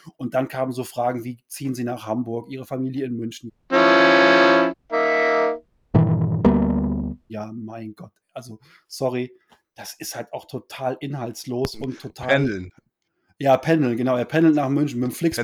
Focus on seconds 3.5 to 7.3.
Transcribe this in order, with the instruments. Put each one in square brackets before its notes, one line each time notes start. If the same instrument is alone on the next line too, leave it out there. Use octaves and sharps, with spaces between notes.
[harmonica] F3 C#4 E4
A#3 D#4 E5
[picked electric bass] G2 A#2 D#3 E3
D2 G3 A#3 B3